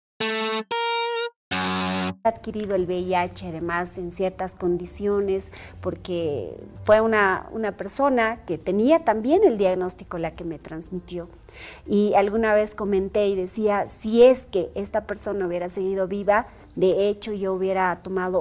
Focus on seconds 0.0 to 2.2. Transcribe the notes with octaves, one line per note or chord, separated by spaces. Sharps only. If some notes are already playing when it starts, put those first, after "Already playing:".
A3
A#4
F#2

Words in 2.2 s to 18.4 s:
adquirido el VIH, además, en ciertas condiciones, porque fue una, una persona que tenía también el diagnóstico la que me transmitió. Y alguna vez comenté y decía, si es que esta persona hubiera seguido viva, de hecho yo hubiera tomado